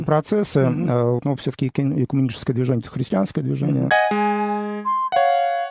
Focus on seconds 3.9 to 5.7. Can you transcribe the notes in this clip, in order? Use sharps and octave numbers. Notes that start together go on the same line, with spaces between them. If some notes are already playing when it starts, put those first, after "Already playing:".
D#5 F#5 G#5 G#6
G#3
C6
C#5 F5 F#5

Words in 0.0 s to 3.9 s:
процессы. Uh-huh. Но все-таки экуменическое движение— это христианское движение.